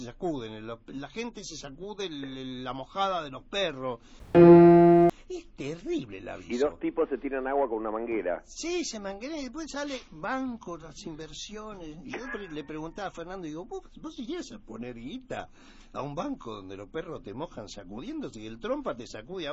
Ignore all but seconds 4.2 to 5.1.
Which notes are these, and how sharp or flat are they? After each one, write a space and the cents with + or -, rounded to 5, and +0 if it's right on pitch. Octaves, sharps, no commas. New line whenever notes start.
F3 -30